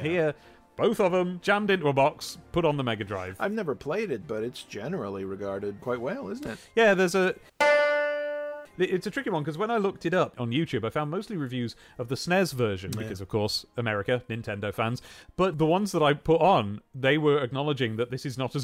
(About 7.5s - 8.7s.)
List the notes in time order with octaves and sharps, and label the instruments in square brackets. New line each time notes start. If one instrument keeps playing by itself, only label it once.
[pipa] D4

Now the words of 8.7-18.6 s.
It's a tricky one because when I looked it up on YouTube, I found mostly reviews of the SNES version because, of course, America, Nintendo fans. But the ones that I put on, they were acknowledging that this is not as